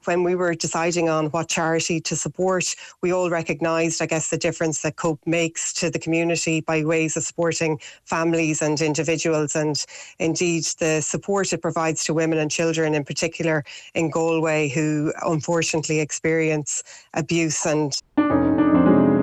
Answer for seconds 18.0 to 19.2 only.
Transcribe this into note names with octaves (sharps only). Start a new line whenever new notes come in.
D4
F1 C#4 D#4
F1
D4
D#4
F2 C4 D4
F#3 G#3
C3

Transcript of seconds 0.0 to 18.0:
when we were deciding on what charity to support, we all recognised, I guess, the difference that Cope makes to the community by ways of supporting families and individuals, and indeed the support it provides to women and children, in particular in Galway, who unfortunately experience abuse and